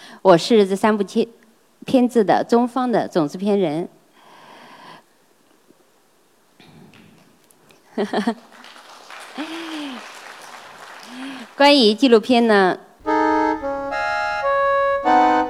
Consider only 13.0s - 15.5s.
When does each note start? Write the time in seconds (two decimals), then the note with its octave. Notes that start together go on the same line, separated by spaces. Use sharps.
13.07 D#4 G#4 A4
13.62 C#4
13.91 D#5 F5 G#5 E6
14.43 C#5
15.05 B3 C4 D#4 B4 F#5 A5